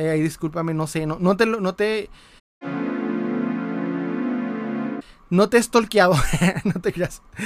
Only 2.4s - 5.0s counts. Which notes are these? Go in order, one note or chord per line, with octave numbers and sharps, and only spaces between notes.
D3 F3 A3 B3 C#4 F4